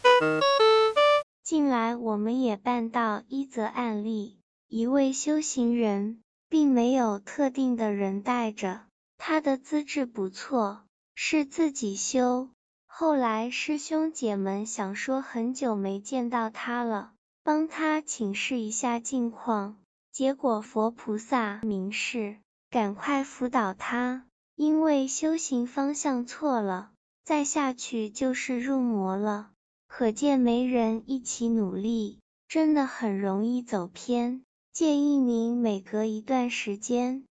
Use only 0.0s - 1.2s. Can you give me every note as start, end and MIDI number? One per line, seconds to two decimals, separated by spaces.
0.05 0.16 71
0.21 0.39 51
0.41 0.57 73
0.60 0.88 69
0.97 1.17 74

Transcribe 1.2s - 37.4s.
近来我们也办到一则案例：一位修行人，并没有特定的人带着，他的资质不错，是自己修。后来师兄姐们想说很久没见到他了，帮他请示一下近况，结果佛菩萨明示。赶快辅导他，因为修行方向错了，再下去就是入魔了。可见没人一起努力，真的很容易走偏。建议您每隔一段时间，